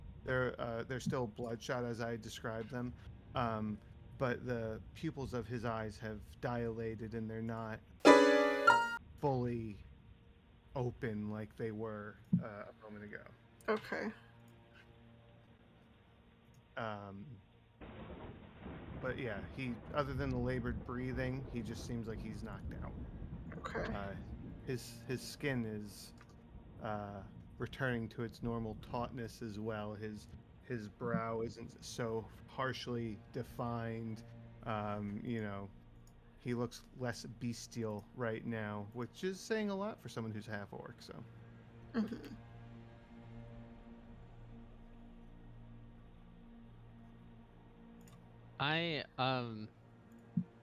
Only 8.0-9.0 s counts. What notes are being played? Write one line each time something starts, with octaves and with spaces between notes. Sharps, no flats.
C#4 D4 G#4 B4 D5
A#5 F6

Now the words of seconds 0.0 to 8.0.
they're uh, they're still bloodshot as I described them. Um, but the pupils of his eyes have dilated and they're not